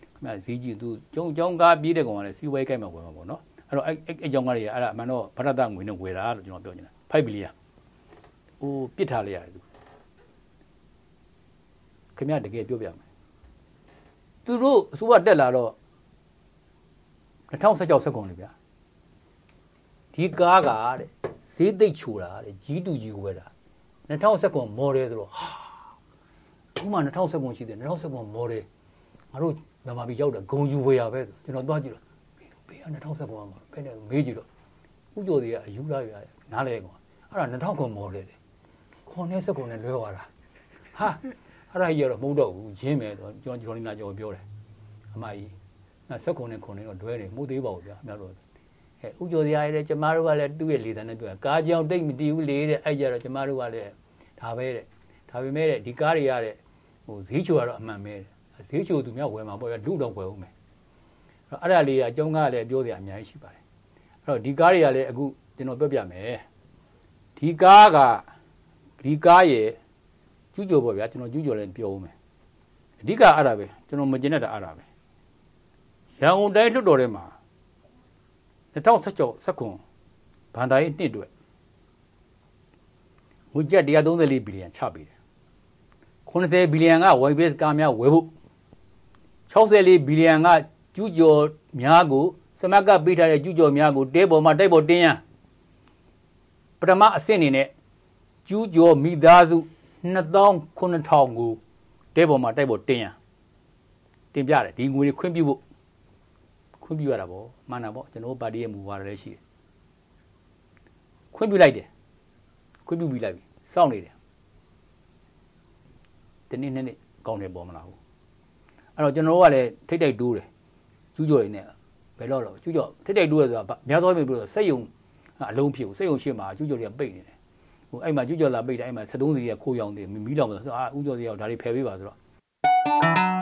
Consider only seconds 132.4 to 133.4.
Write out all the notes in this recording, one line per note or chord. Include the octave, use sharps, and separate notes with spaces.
F#5
D4
E3
F#3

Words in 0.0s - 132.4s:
ဗျဈေးကြီးသူကျုံကျုံကားပြေးတဲ့ကောင်ကလည်းစီဝဲကြိုက်မှာဝယ်မှာပေါ့နော်အဲ့တော့အဲ့အဲ့ကြောင်းကားတွေကအဲ့ဒါအမှန်တော့ဗရဒငွေနဲ့ဝယ်တာလို့ကျွန်တော်ပြောနေတာ5ဘီလီယံ ဟိုပစ်ထားလိုက်ရတယ်သူခင်ဗျတကယ်ပြောပြမယ်သူတို့အစိုးရတက်လာတော့ 2016စက္ကွန်လေဗျာ ဒီကားကတဲ့ ဈေးသိပ်ချိုတာတဲ့ G2G ကိုပဲတာ 2019 model ဆိုတော့ဟာ ခုမှ2019ရှိတယ်2019 model ငါတို့မြန်မာပြည်ရောက်တာဂုံယူဝေရပဲဆိုကျွန်တော်သွားကြည့်တော့ ဘယ်လိုဘယ်က2019မှာဘယ်နဲ့မေးကြည့်တော့ ဥကျော်တွေကအယူလာရနားလဲကောင်အဲ့ဒါ 2019 model လေ ခွန်နဲ့စက်ကုန်နဲ့လွဲသွားတာဟာအဲ့ဒါကြီးကတော့မဟုတ်တော့ဘူးရင်းမယ်တော့ကျွန်တော်ကျွန်တော်နေလာကြောပြောတယ်အမကြီးအဲ့စက်ကုန်နဲ့ခွန်နဲ့တော့လွဲတယ်မဟုတ်သေးပါဘူးဗျာအများတို့အဲဥကျော်တရားရဲ့ကျမတို့ကလည်းသူ့ရဲ့လေတန်းနဲ့ပြောကားကြောင်တိတ်မတီးဘူးလေတဲ့အဲ့ကြတော့ကျမတို့ကလည်းဒါပဲတဲ့ဒါပေမဲ့တဲ့ဒီကားတွေရတဲ့ဟိုဈေးချိုကတော့အမှန်ပဲတဲ့ဈေးချိုသူများဝယ်မှာပေါ့ဗျာလူတော့ဝယ်ဦးမယ်အဲ့ဒါလေးကအကျုံးကလည်းပြောစရာအများကြီးရှိပါတယ်အဲ့တော့ဒီကားတွေကလည်းအခုကျွန်တော်ပြောပြမယ်ဒီကားကဒီကားရဲ့ကျူးကျော်ပေါ့ဗျာကျွန်တော်ကျူးကျော်လည်းပြောဦးမယ်အဓိကအဲ့ဒါပဲကျွန်တော်မကျင်တတ်တာအဲ့ဒါပဲရန်ကုန်တိုင်းလွှတ်တော်ထဲမှာ 2016စက္ကွန် ဘန်ဒါရေးနှစ်အတွက် ငွေကျပ်134ဘီလီယံချပေးတယ် 80ဘီလီယံက YBS ကားများဝယ်ဖို့ 64ဘီလီယံက ကျူးကျော်များကိုစမကပေးထားတဲ့ကျူးကျော်များကိုတဲပေါ်မှာတိုက်ပေါ်တင်းရန်ပထမအဆင့်အနေနဲ့ကျူးကျော်မိသားစု 29000ကို တဲပေါ်မှာတိုက်ပေါ်တင်းရန်တင်ပြတယ်ဒီငွေတွေခွင့်ပြုဖို့ခွင့်ပြုရတာပေါ့မှန်တာပေါ့ကျွန်တော်ပါတီရဲ့မူဝါဒလည်းရှိတယ်ခွင့်ပြုလိုက်တယ်ခွင့်ပြုပြီးလိုက်ပြီစောင့်နေတယ်တနေ့နေ့နေ့ကောင်းတယ်ပေါ်မလားဘူးအဲ့တော့ကျွန်တော်တို့ကလည်းထိတ်တိုက်တိုးတယ်ကျူးကျော်ရင်းနဲ့ဘယ်တော့တော့ကျူးကျော်ထိတ်တိုက်တိုးရဆိုတာများသောအားဖြင့်ပြောစက်ယုံအလုံးဖြစ်ဘူးစက်ယုံရှင်းမှာကျူးကျော်တွေကပိတ်နေတယ် ဟိုအဲ့မှာကျူးကျော်လာပိတ်တယ်အဲ့မှာ73စီကခိုးရောင်တယ်မီးလောင်တယ်ဆိုအာဥကျော်စီကဒါတွေဖယ်ပေးပါဆိုတော့